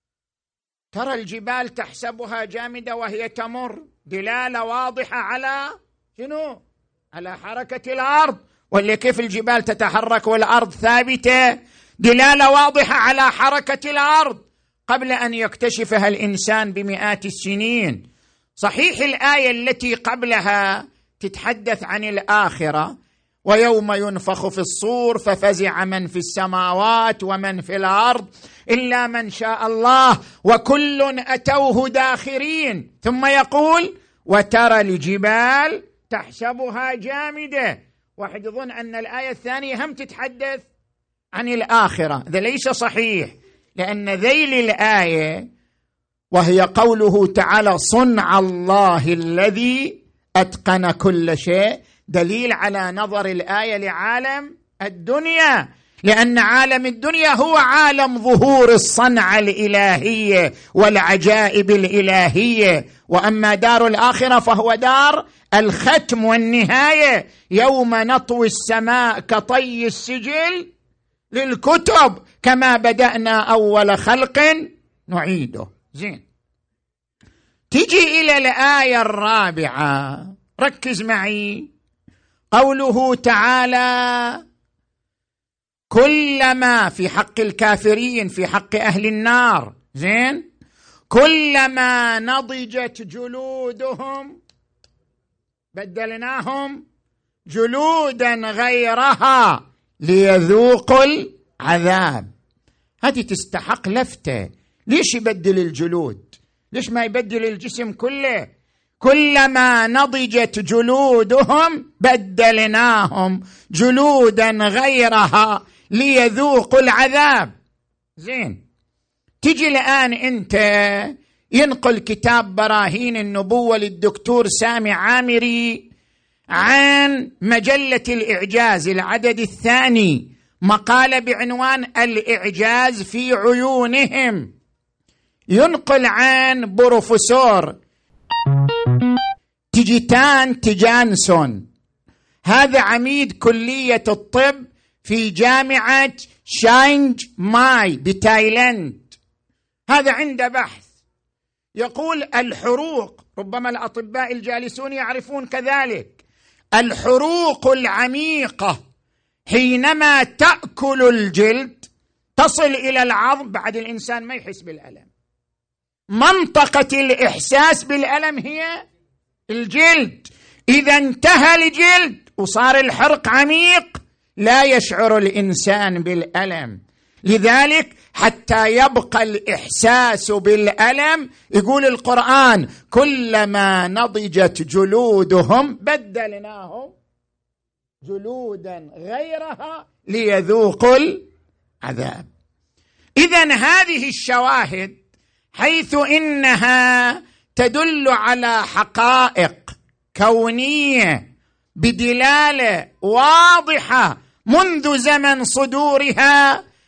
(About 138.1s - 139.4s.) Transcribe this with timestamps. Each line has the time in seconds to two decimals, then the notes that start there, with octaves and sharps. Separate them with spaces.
138.31 A#5
138.46 C#3
138.69 A#4
138.86 B2
139.01 B3
139.17 G5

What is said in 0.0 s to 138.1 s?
ترى الجبال تحسبها جامدة وهي تمر. دلالة واضحة على شنو؟ على حركة الأرض. ولا كيف الجبال تتحرك والأرض ثابتة دلالة واضحة على حركة الأرض قبل أن يكتشفها الإنسان بمئات السنين. صحيح الآية التي قبلها تتحدث عن الآخرة ويوم ينفخ في الصور ففزع من في السماوات ومن في الأرض إلا من شاء الله وكل أتوه داخرين. ثم يقول وترى الجبال تحسبها جامدة واحد يظن أن الآية الثانية هم تتحدث عن الآخرة. هذا ليس صحيح. لأن ذيل الآية وهي قوله تعالى صنع الله الذي أتقن كل شيء. دليل على نظر الآية لعالم الدنيا. لأن عالم الدنيا هو عالم ظهور الصنعة الإلهية والعجائب الإلهية. وأما دار الآخرة فهو دار الختم والنهاية. يوم نطوي السماء كطي السجل للكتب كما بدأنا أول خلق نعيده. زين. تجي إلى الآية الرابعة. ركز معي. قوله تعالى كلما في حق الكافرين في حق أهل النار. زين. كلما نضجت جلودهم بدلناهم. جلودا غيرها ليذوقوا العذاب. هذه تستحق لفتة. ليش يبدل الجلود؟ ليش ما يبدل الجسم كله؟ كلما نضجت جلودهم بدلناهم جلودا غيرها ليذوقوا العذاب. زين. تجي الآن أنت ينقل كتاب براهين النبوة للدكتور سامي عامري. عن مجلة الإعجاز العدد الثاني مقاله بعنوان الإعجاز في عيونهم. ينقل عن بروفيسور